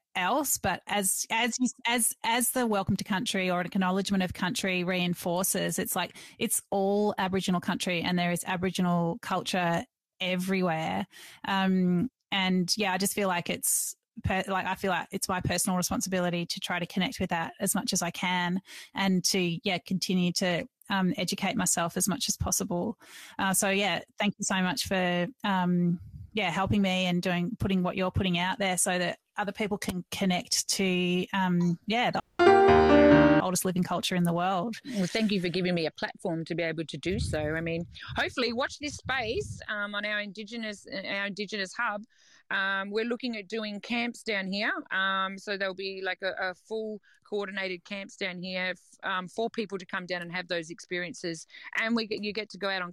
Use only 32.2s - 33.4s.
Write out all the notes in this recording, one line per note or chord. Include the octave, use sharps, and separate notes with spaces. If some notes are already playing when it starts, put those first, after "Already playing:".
F4
A#3 G4
D#2
D4
D#3